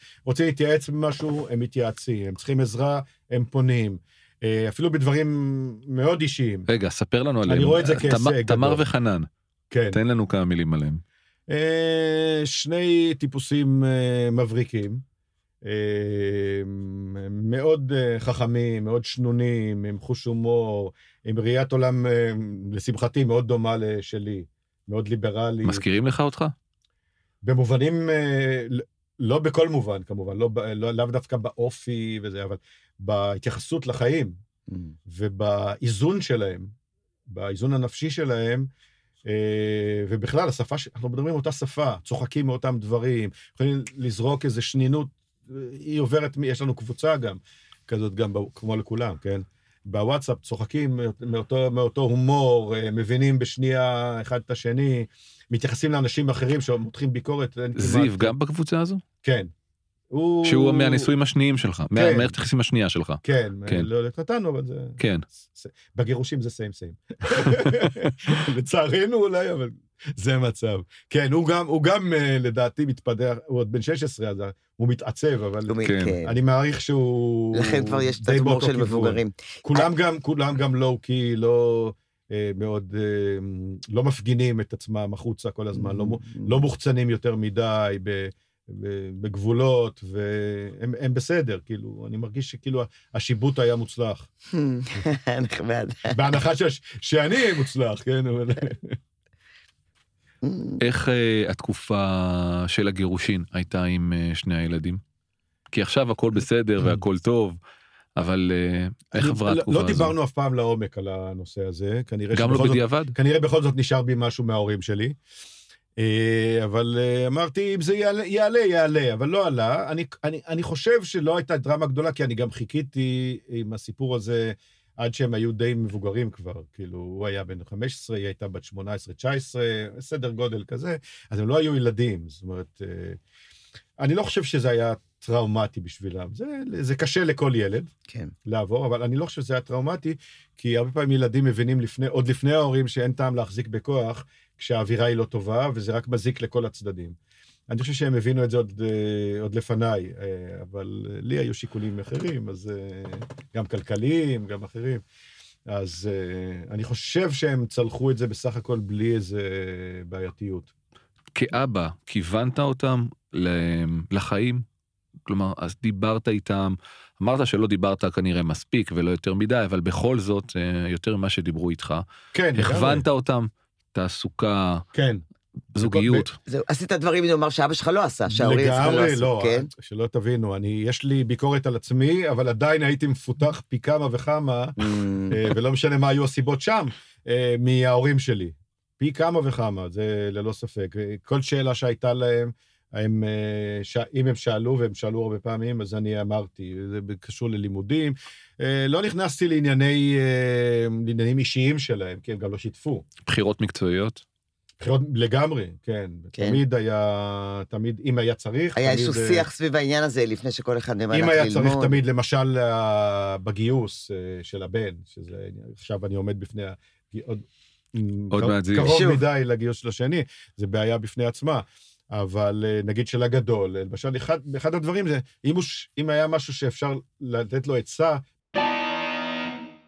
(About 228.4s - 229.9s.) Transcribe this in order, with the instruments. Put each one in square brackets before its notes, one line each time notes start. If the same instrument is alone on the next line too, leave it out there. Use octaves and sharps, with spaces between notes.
[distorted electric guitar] E3 B3 [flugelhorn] D#4 [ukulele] D5 A5